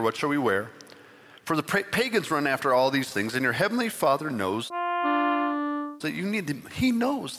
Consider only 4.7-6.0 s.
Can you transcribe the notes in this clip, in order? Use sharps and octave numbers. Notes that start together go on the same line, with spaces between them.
F4
D4